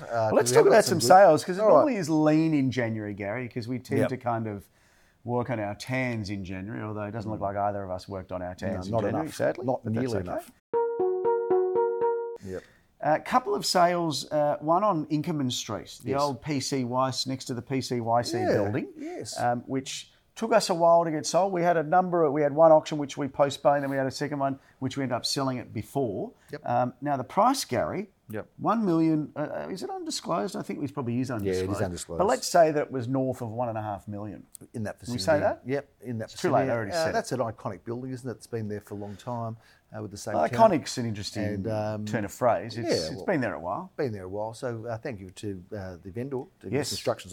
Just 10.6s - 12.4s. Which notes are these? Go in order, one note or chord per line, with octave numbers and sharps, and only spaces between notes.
A#4
F#4
A#4
F#4
A#4
A#4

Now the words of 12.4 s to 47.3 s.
Yep. A couple of sales, uh, one on Inkerman Street, the Yes. old PCY next to the PCYC Yeah, building, yes. um, which took us a while to get sold. We had a number, of, we had one auction which we postponed, then we had a second one which we ended up selling it before. Yep. Um, now the price, Gary, Yep. one million. Uh, uh, is it undisclosed? I think it probably is it is undisclosed. undisclosed. But let's say that it was north of one and a half million. in that facility. we say that? Yep, in that It's too late, I already Uh, said it. That's an iconic building, isn't it? It's been there for a long time uh, with the same. tenant. Iconic's an interesting And, um, turn of phrase. It's, yeah, it's well- been there a while. Been there a while, so uh, thank you to uh, the vendor to Yes, instructions